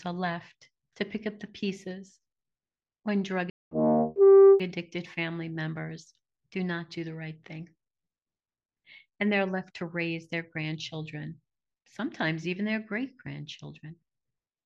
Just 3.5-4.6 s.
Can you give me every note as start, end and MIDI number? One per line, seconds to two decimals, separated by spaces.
3.74 4.02 39
4.19 4.53 67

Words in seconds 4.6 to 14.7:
addicted family members do not do the right thing and they're left to raise their grandchildren, sometimes even their great grandchildren.